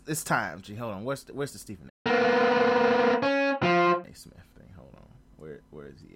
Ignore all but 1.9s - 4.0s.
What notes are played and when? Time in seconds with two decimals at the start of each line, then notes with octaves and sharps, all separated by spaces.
2.06 A#3 B3
3.23 C#4
3.63 F3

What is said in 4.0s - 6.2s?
A. Smith thing? Hold on. Where where is he